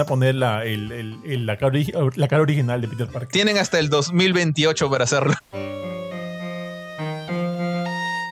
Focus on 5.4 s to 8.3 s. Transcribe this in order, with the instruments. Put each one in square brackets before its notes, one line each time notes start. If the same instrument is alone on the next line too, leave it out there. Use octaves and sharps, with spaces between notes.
[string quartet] G2 G3 [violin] C#5
[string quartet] F3
[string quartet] F3 [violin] D#5
[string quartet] F3
[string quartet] D#3 [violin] G5
[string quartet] F3 [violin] F5
[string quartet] F3 [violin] F5
[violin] A#5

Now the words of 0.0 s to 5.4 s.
a poner la, el- el- el- la, cara, la cara original de Peter Parker. Tienen hasta el 2028 para hacerlo,